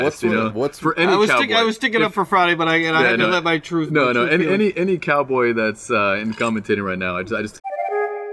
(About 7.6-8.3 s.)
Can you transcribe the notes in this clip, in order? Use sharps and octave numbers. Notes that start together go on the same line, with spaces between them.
G5
D5
F5
G5
G#4